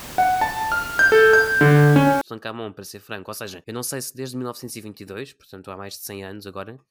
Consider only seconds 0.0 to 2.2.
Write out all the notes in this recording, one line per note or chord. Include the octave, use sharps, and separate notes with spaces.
F#5
A5
F6
G6
A4
G6
D3
C#4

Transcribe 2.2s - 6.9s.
Tutankhamon, para ser franco. Ou seja, eu não sei se desde 1922, portanto há mais de 100 anos agora,